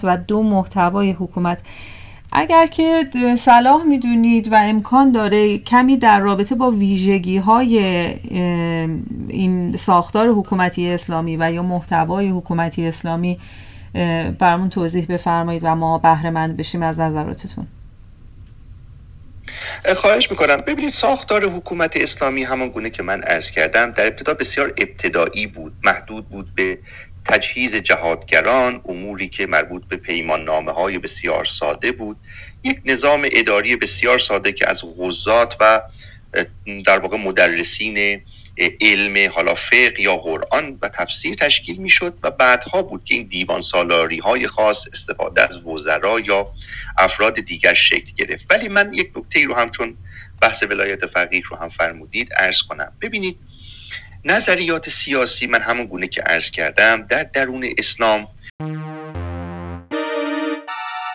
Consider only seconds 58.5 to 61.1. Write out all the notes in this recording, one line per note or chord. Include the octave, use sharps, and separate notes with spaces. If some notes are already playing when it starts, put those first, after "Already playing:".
D#3
F2
D4 D#4 A#4 D5 D#5
F#5 A5 A#5 D6 E6 F6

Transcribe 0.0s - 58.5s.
و دو محتوای حکومت. اگر که صلاح می‌دونید و امکان داره کمی در رابطه با ویژگی های این ساختار حکومتی اسلامی و یا محتوای حکومتی اسلامی برامون توضیح بفرمایید و ما بهره مند بشیم از نظراتتون. خواهش می‌کنم. ببینید ساختار حکومت اسلامی همان گونه که من عرض کردم در ابتدا بسیار ابتدایی بود محدود بود به تجهیز جهادگران اموری که مربوط به پیمان نامه های بسیار ساده بود. یک نظام اداری بسیار ساده که از غزات و در واقع مدرسین علم حالا فقه یا قرآن و تفسیر تشکیل می‌شد و بعدها بود که این دیوان سالاری های خاص استفاده از وزرا یا افراد دیگر شکل گرفت. ولی من یک نکته رو هم چون بحث ولایت فقیه رو هم فرمودید ارز کنم. ببینید نظریات سیاسی من همون گونه که عرض کردم در درون اسلام